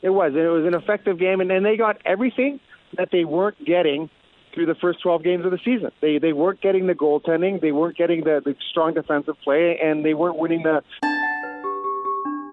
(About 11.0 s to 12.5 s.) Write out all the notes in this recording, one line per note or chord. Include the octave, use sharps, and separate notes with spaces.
D4 A5
F#5
B4
G4
G4
G4
D4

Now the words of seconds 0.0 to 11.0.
It was. It was an effective game, and, and they got everything that they weren't getting through the first 12 games of the season. They they weren't getting the goaltending, they weren't getting the, the strong defensive play, and they weren't winning the